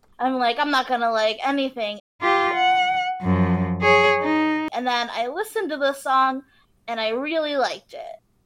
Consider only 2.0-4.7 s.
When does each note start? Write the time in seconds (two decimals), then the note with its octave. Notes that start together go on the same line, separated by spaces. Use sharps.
2.21 F4 G4
2.54 F#5
3.22 F#2 F3
3.82 G#4 C#5
4.21 D#4